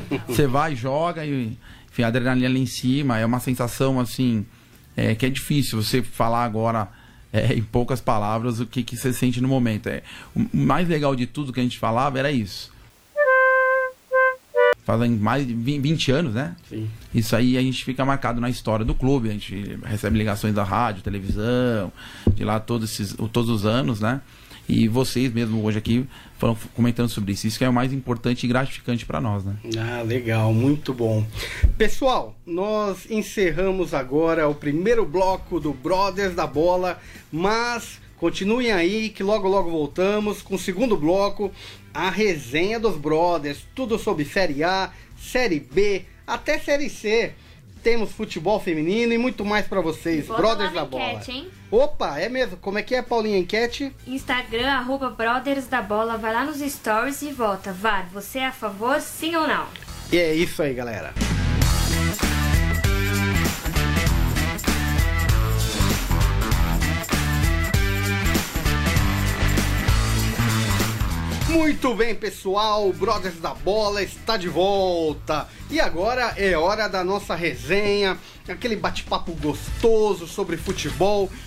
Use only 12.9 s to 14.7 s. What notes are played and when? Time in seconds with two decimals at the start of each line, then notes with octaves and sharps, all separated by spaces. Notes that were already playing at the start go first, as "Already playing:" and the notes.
13.14 D5
13.23 C5
14.11 C5
14.54 B4 D5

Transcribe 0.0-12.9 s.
Você vai, joga e enfim, a adrenalina lá em cima, é uma sensação assim, é, que é difícil você falar agora é, em poucas palavras o que, que você sente no momento. É, o mais legal de tudo que a gente falava era isso.